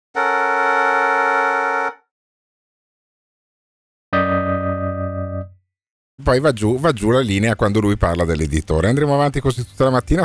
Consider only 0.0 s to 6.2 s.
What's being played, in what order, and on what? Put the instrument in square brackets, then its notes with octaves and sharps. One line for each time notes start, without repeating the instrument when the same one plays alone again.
[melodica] C#4 A4 A#4 F#5
[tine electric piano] F#2 D5 D#5 D#6 G6 B6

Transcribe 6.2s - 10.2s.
poi va giù, va giù la linea quando lui parla dell'editore. Andremo avanti così tutta la mattina.